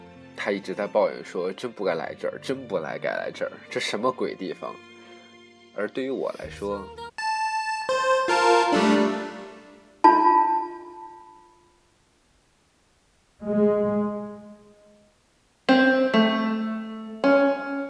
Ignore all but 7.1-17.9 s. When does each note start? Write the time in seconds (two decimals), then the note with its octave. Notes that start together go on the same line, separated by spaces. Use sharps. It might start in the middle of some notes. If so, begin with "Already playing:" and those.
7.18 A5
7.89 C5
8.28 F4 A#4 A5
8.72 G3 A3 D4
10.04 D4 F4 A5
13.47 G#3
15.69 C4
16.14 A3
17.24 C#4